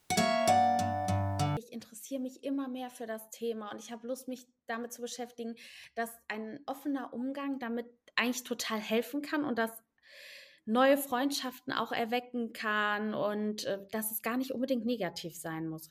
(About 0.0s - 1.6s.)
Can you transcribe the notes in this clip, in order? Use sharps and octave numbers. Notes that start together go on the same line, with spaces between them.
F#5
A#3 C#5 E5
G2 D5 F#5
G2
G2
D3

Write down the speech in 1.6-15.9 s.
ich interessiere mich immer mehr für das Thema und ich habe Lust, mich damit zu beschäftigen, dass ein offener Umgang damit eigentlich total helfen kann und dass neue Freundschaften auch erwecken kann und äh, dass es gar nicht unbedingt negativ sein muss,